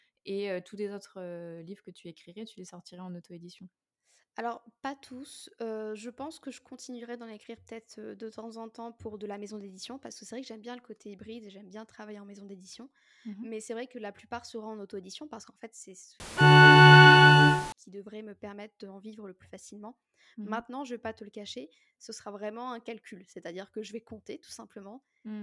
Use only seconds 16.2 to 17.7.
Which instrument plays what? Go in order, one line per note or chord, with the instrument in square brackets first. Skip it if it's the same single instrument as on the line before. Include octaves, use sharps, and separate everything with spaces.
[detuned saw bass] D3 [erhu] F#4 [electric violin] A5 F#6